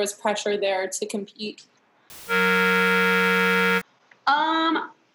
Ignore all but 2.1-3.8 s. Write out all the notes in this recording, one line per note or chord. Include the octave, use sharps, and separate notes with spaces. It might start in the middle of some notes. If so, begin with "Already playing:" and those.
F#3 A#4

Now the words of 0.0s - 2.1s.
was pressure there to compete?